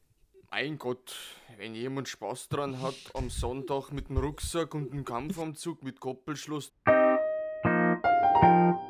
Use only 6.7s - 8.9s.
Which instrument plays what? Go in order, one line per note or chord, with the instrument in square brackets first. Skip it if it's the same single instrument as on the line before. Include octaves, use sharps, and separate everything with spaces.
[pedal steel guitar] C4 D#4 G4 [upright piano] D#5
[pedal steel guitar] F3 A#3 D#4
[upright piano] F5
G5
A#5
[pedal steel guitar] F3 D#4 A#4 [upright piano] G5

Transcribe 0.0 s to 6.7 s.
Mein Gott, wenn jemand Spaß dran hat, am Sonntag mit dem Rucksack und dem Kampfanzug mit Koppelschloss